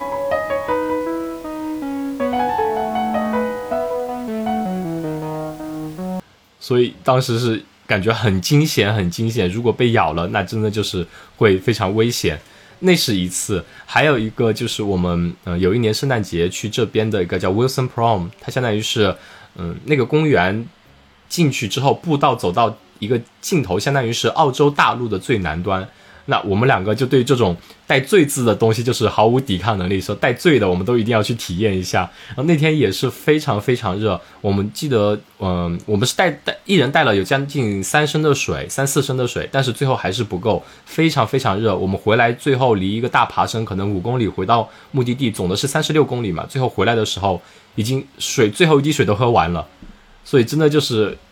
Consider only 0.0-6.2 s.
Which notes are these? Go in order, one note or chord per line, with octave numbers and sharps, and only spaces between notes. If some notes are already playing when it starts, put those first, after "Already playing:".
Already playing: C#4 G#5 B5
B5
D#5
C#5
D#4 B4
B4
E4
D#4
C#4
B3 C#5
F#5
G#5
A5
A3 G#5
F#5
F#5
D#5
B4
B3 E5
B3
B3
A3
A3 F#5
F#3
E3
D#3
D#3
D#3
F#3